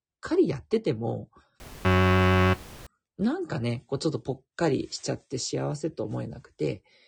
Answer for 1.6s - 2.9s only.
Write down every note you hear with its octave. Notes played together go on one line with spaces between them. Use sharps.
F#2